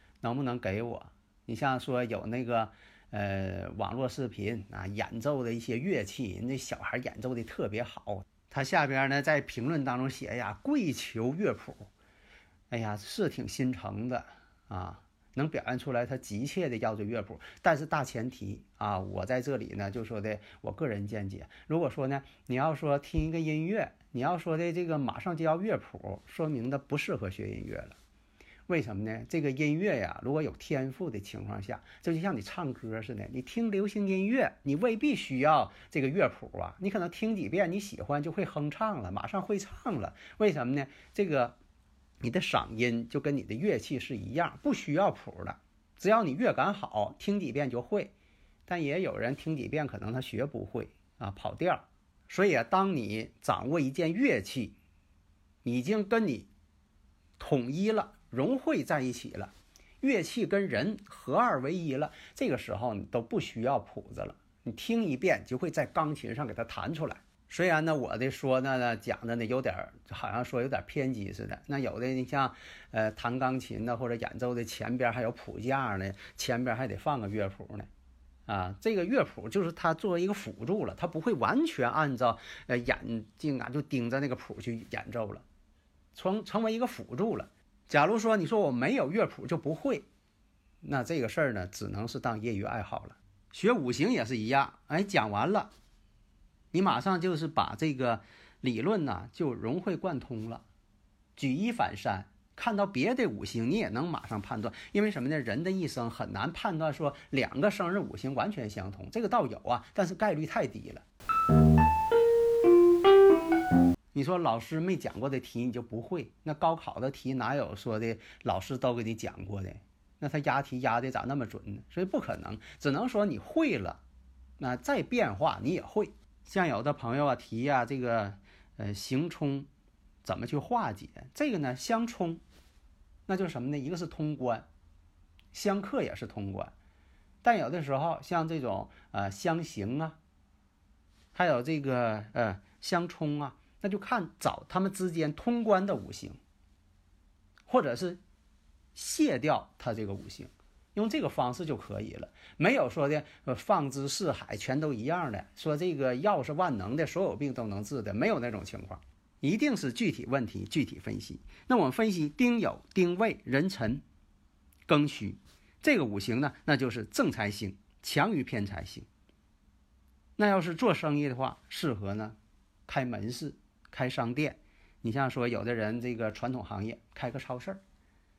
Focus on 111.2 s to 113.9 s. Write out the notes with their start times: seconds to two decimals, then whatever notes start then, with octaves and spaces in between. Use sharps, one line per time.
111.29 E6
111.49 D#2
111.78 A5
112.12 A#4
112.64 F4
113.04 G4
113.30 E4
113.52 F#5
113.71 F2